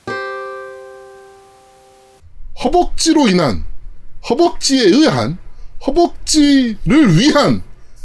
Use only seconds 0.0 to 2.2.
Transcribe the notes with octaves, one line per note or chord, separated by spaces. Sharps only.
G4 C5